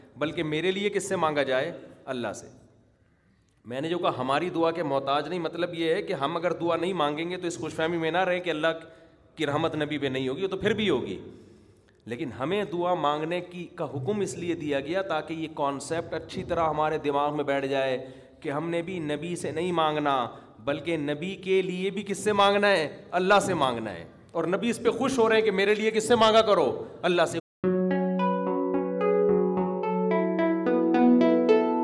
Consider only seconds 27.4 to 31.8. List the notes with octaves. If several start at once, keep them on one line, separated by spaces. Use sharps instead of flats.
F#3
C#4
B4
F#3
C#4
G#4
F#3
F#3
A4
E4
E4
B3
B3
E4
A4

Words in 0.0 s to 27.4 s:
بلکہ میرے لیے کس سے مانگا جائے؟ اللہ سے۔ میں نے جو کہا، ہماری دعا کے محتاج نہیں مطلب یہ ہے کہ ہم اگر دعا نہیں مانگیں گے تو اس خوش فہمی میں نہ رہیں کہ اللہ کی رحمت نبی پہ نہیں ہوگی تو پھر بھی ہوگی۔ لیکن ہمیں دعا مانگنے کی کا حکم اس لیے دیا گیا تاکہ یہ کانسیپٹ اچھی طرح ہمارے دماغ میں بیٹھ جائے کہ ہم نے بھی نبی سے نہیں مانگنا، بلکہ نبی کے لیے بھی کس سے مانگنا ہے؟ اللہ سے مانگنا ہے۔ اور نبی اس پہ خوش ہو رہے ہیں کہ میرے لیے کس سے مانگا کرو؟ اللہ سے